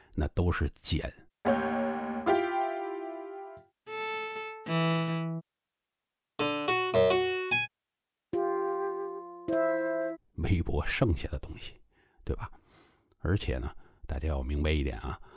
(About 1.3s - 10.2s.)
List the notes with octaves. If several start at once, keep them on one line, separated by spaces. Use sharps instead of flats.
A1 D#2 C#5 G6
E4 F4 G4 G5
A4
E3
D3
F#4
F#2
F#4
G#5
F4 G4
E4 C5 E5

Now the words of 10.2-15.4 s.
微博剩下的东西，对吧？而且呢，大家要明白一点啊，